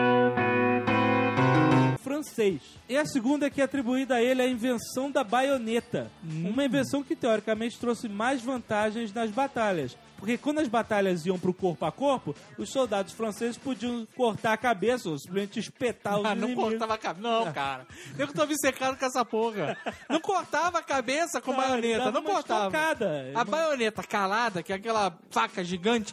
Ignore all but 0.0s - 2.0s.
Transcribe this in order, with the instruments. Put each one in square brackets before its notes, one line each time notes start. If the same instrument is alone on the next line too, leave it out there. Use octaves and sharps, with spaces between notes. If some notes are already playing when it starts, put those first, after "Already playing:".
Already playing: [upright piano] B2 [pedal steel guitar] B3 F#4 B4
[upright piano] A2 [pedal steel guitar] B3 F#4 B4
[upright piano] A2 [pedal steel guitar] C4 F#4 B4
[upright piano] C3 [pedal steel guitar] C4 F#4 B4
[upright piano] D#3
C3